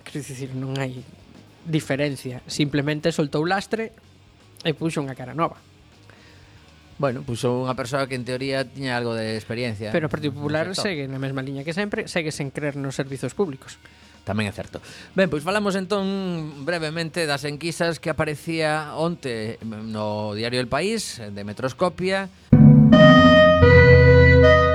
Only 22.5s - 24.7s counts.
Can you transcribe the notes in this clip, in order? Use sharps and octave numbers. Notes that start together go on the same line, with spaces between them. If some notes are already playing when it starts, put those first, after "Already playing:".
D3 A3 B3
F3 B3 C4 D#5
F2
E2 C3 B4
D#5